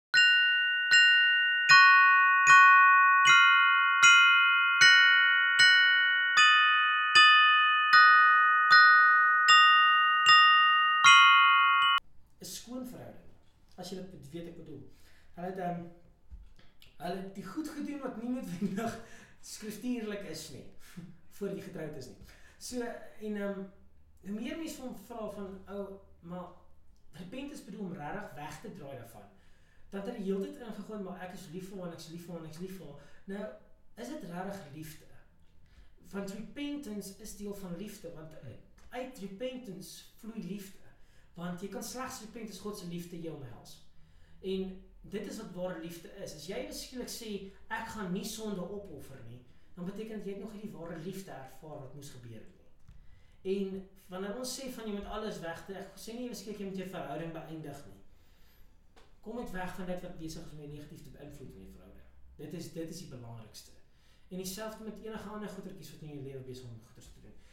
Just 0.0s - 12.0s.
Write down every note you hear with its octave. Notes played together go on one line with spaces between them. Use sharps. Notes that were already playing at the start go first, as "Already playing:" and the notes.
F#6 A#6 F7
F#6 A#6 F7
C#6 F#6 A#6 D#7
C#6 F#6 A#6 D#7
F6 C7 D#7 F#7
F6 C7 D#7 F#7
F#6 A#6 C#7 F#7
F#6 A#6 C#7 F#7
D#6 A6 D#7 F#7
D#6 A6 D#7 F#7
D#6 F#6 A#6
D#6 F#6 A#6
D#6 A#6 F7
D#6 A#6 F7
C#6 F6 C7 D#7 F#7
F#7